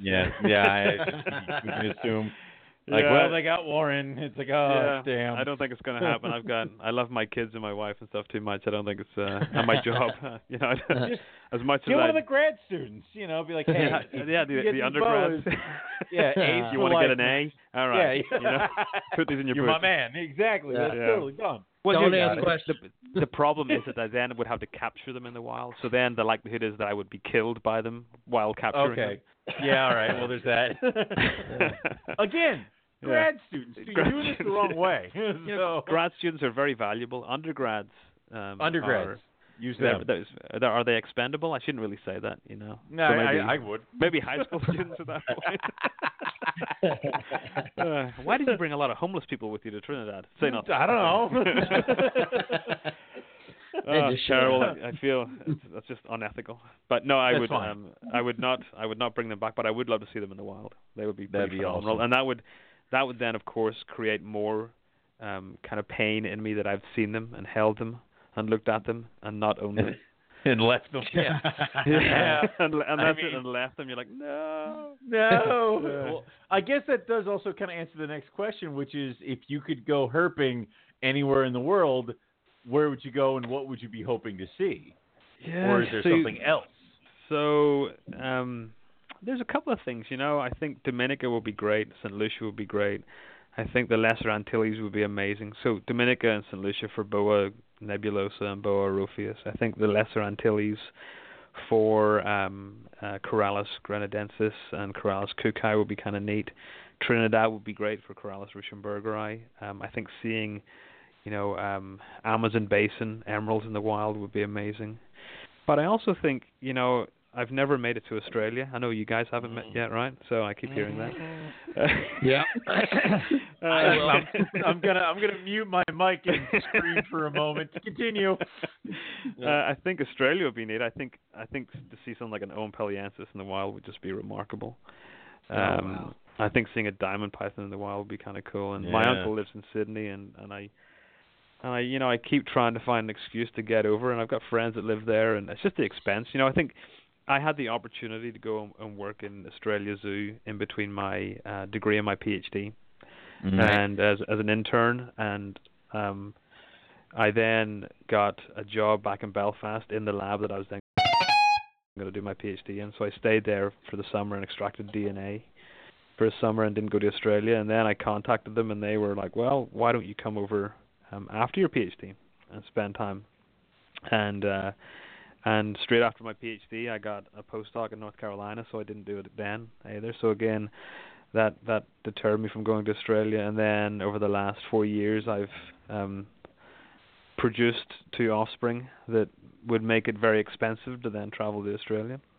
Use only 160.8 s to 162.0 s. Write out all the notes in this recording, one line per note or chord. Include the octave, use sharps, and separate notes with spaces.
F#5
F5
A#5
F#5
G#5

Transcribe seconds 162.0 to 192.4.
going to do my PhD in. So I stayed there for the summer and extracted DNA for a summer and didn't go to Australia. And then I contacted them and they were like, "Well, why don't you come over um, after your PhD and spend time?" And uh, and straight after my PhD, I got a postdoc in North Carolina, so I didn't do it then either. So again, that that deterred me from going to Australia. And then over the last four years, I've um, produced two offspring that would make it very expensive to then travel to Australia.